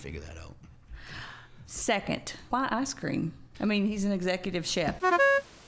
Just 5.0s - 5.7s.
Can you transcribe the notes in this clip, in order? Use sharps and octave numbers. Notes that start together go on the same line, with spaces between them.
F#4
F4
C#5